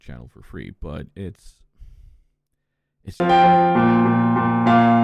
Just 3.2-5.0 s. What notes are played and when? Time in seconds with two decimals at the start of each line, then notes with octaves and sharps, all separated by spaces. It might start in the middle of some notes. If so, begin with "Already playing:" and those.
Already playing: F3 C4 F5
3.29 G5
3.44 F3
3.75 A#2
4.05 A#2
4.36 A#2
4.66 A#2 F5